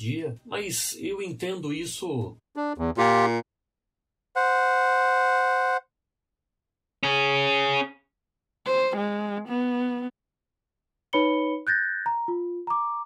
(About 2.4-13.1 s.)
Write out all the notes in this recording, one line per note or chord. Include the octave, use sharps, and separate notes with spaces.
D4
E2
A#2 F4 G4
C5 F#5
C#4 G#4
C5
G#3
B3
D#4 B4 C#5 B5 C#7 G7
F#6 G6 A6 A#6
A#5
F4
A#5 D6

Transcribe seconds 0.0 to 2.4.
dia, mas eu entendo isso